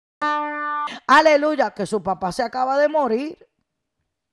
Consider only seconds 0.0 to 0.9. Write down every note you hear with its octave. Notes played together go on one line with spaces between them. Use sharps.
D4